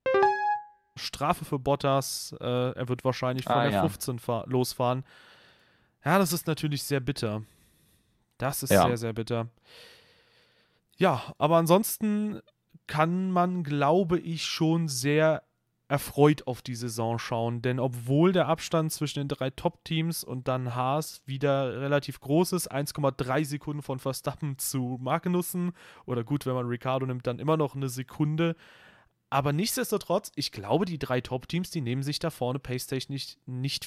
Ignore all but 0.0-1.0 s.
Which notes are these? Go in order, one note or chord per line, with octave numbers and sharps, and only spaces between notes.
C5
G4
G#5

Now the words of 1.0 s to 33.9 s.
Strafe für Bottas. Äh, er wird wahrscheinlich von ah, der ja. 15 losfahren. Ja, das ist natürlich sehr bitter. Das ist ja. sehr, sehr bitter. Ja, aber ansonsten kann man, glaube ich, schon sehr erfreut auf die Saison schauen, denn obwohl der Abstand zwischen den drei Top-Teams und dann Haas wieder relativ groß ist, 1,3 Sekunden von Verstappen zu Magnussen oder gut, wenn man Ricardo nimmt, dann immer noch eine Sekunde. Aber nichtsdestotrotz, ich glaube, die drei Top-Teams, die nehmen sich da vorne Paystation nicht, nicht